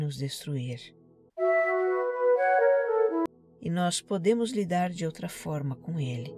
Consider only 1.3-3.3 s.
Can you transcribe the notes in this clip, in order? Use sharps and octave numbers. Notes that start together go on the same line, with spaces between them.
F#4 E5
F#4
B4
B4
C#5 F#5
A#4
A4
E4